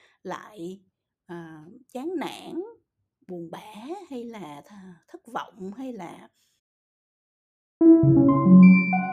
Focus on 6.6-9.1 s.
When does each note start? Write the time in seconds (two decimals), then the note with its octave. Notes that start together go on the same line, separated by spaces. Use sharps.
7.81 E4
8.03 C#3
8.16 C#4
8.28 C6
8.46 F#3
8.63 D7
8.93 F#5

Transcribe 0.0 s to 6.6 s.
lại uh, chán nản buồn bã hay là thất vọng hay là